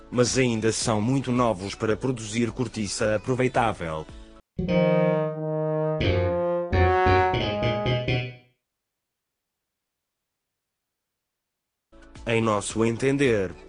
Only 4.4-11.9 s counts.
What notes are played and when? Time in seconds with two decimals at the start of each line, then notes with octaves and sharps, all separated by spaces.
4.59 F#3
4.68 D#3 F3
5.36 D#3
6.00 G#2
6.04 F#2 F3
6.72 F2 F#3
7.06 F#2
7.33 A#2
7.40 G#2 G#3
7.62 A#2
7.85 B2
8.08 B2